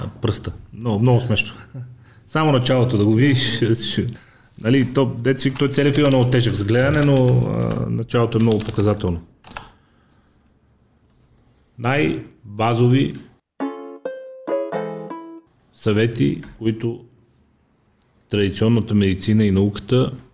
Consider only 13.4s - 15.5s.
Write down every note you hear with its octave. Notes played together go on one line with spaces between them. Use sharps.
C#4 F4 A4
C5
E4 G#4 B4 C#5
E3 G#3 A4 C5 F#5
E4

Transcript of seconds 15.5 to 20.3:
съвети, които традиционната медицина и науката